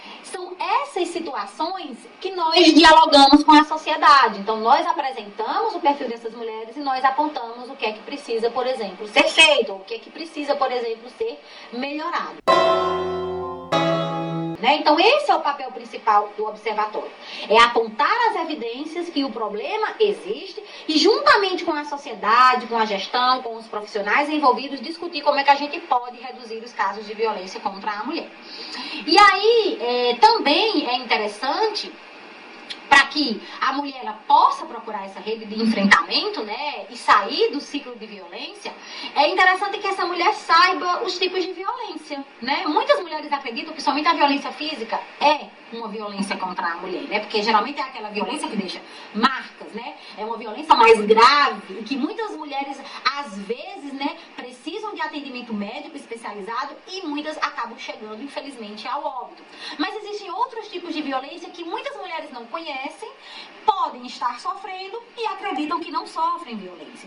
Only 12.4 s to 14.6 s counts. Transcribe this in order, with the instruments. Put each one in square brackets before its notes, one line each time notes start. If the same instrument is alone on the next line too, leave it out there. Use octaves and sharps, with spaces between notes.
[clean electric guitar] F2 F#4 C5 [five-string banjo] F4 B4 E5
[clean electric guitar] E3 [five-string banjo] C#4 G#4 E5